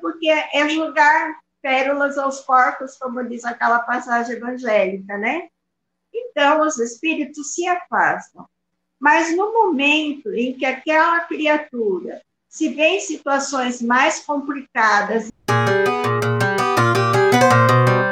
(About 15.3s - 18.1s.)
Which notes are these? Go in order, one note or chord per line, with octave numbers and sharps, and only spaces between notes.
A#2 G#4
G3
B3
A#2
A#2
G3
B3 G4
A#2 F4
A#2 G4
G3 G#4
B3 B4
C5
A#2
B2
G3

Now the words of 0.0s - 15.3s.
porque é jogar pérolas aos porcos, como diz aquela passagem evangélica, né? Então, os espíritos se afastam. Mas no momento em que aquela criatura se vê em situações mais complicadas